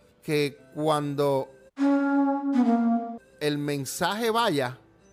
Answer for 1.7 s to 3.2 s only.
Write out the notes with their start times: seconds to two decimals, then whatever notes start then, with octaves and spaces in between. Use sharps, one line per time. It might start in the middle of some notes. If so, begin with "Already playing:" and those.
1.79 C#4
2.54 B3
2.65 A#3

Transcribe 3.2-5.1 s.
el mensaje vaya,